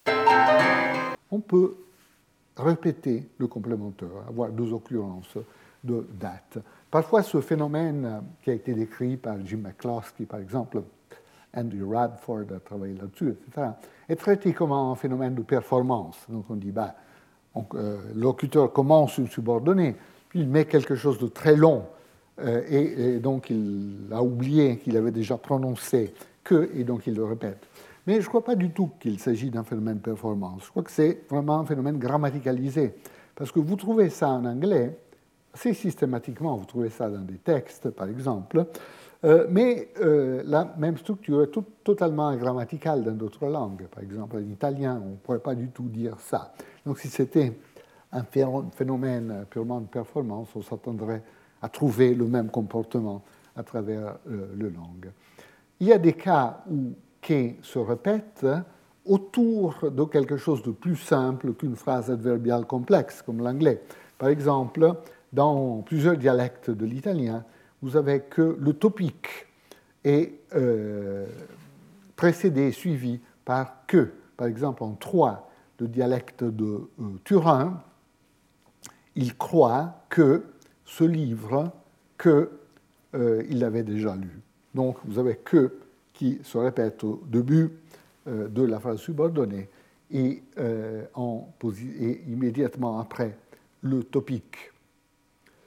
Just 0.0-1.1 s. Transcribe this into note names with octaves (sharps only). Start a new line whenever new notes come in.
A2 C4 A4 E5
A#2 C4 G5 A5 A#5
C4 D#5
E3 F#3 B3 C4
C5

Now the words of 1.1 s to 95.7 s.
on peut répéter le complémentaire, avoir deux occurrences de date. Parfois, ce phénomène qui a été décrit par Jim McCloskey, par exemple, Andrew Radford a travaillé là-dessus, etc., est traité comme un phénomène de performance. Donc on dit, bah, euh, locuteur commence une subordonnée, puis il met quelque chose de très long, euh, et, donc il a oublié qu'il avait déjà prononcé que, et donc il le répète. Mais je ne crois pas du tout qu'il s'agit d'un phénomène performance. Je crois que c'est vraiment un phénomène grammaticalisé. Parce que vous trouvez ça en anglais, assez systématiquement, vous trouvez ça dans des textes, par exemple, euh, mais euh, la même structure est totalement grammaticale dans d'autres langues. Par exemple, en italien, on ne pourrait pas du tout dire ça. Donc si c'était un phénomène purement de performance, on s'attendrait à trouver le même comportement à travers euh, le langue. Il y a des cas où que se répète autour de quelque chose de plus simple qu'une phrase adverbiale complexe, comme l'anglais. Par exemple, dans plusieurs dialectes de l'italien, vous avez que le topique est euh, précédé, suivi par que. Par exemple, en trois, le dialecte de euh, Turin, il croit que ce livre, qu'il euh, il déjà lu. Donc, vous avez que qui se répète au début de la phrase subordonnée et, en, et immédiatement après le topique.